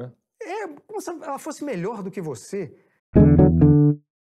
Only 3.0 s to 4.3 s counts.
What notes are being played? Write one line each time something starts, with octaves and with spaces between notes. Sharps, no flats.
E2 D3 E3 G#3
D3 F#3
D3